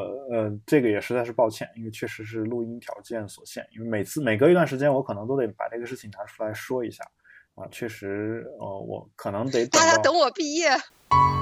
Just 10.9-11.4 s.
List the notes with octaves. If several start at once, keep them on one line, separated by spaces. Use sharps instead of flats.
F#1 B5 C#6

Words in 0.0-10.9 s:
呃，这个也实在是抱歉，因为确实是录音条件所限，因为每次每隔一段时间，我可能都得把这个事情拿出来说一下。啊，确实，呃，我可能得等到大家等我毕业，